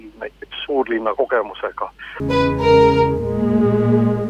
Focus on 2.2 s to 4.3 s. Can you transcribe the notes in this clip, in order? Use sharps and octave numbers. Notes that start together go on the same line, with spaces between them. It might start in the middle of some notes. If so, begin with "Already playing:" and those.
Already playing: E2 C#3 G#3
B4
A#4
A#2 G#3